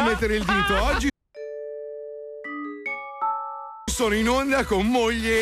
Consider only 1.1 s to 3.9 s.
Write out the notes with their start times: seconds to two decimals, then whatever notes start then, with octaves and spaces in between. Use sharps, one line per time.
1.35 A4 D5
2.44 D4 D#6 B6
2.65 G#4
2.86 C#5 G#5 D6 C#7
3.22 A5 E6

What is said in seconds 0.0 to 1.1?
mettere il dito. Oggi